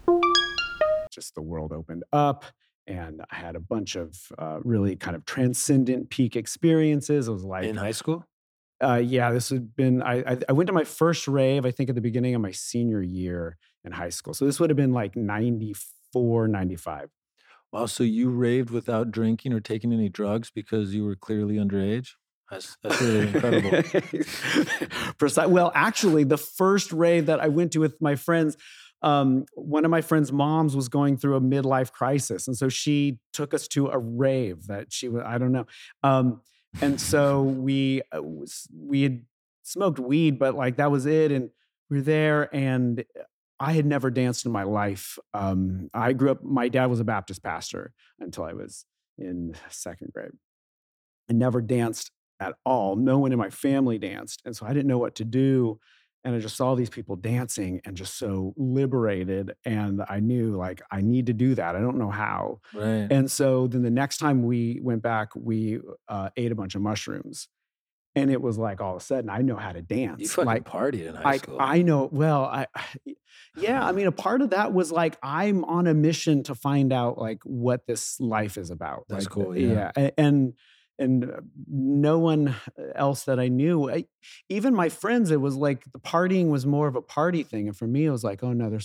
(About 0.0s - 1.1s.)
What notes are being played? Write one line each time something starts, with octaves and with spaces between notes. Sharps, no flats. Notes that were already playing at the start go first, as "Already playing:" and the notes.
F4
D6
G#6
F6
D#5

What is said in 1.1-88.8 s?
just the world opened up. And I had a bunch of uh, really kind of transcendent peak experiences. It was like in high school. Uh, yeah, this had been. I, I, I went to my first rave. I think at the beginning of my senior year in high school. So this would have been like 94, 95. Wow. So you raved without drinking or taking any drugs because you were clearly underage. That's, that's really incredible. well, actually, the first rave that I went to with my friends, um, one of my friends' moms was going through a midlife crisis, and so she took us to a rave that she was. I don't know. Um, and so we uh, we had smoked weed, but like that was it, and we are there, and I had never danced in my life. Um, I grew up. My dad was a Baptist pastor until I was in second grade. I never danced at all. No one in my family danced, and so I didn't know what to do. And I just saw these people dancing and just so liberated. And I knew like I need to do that. I don't know how. Right. And so then the next time we went back, we uh, ate a bunch of mushrooms. And it was like all of a sudden I know how to dance. You fucking like partied in high like school. I know well, I yeah, I mean a part of that was like I'm on a mission to find out like what this life is about. That's like, cool, yeah. yeah. And and no one else that I knew, I, even my friends, it was like the partying was more of a party thing, and for me, it was like, oh no, there's